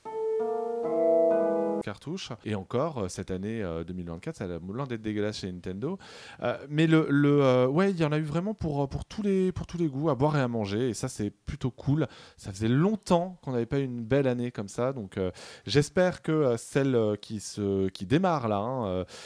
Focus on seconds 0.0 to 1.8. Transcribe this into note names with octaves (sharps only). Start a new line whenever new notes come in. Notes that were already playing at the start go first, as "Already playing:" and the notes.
A4
A#3
E3 E5 C6
G3 G#3 B4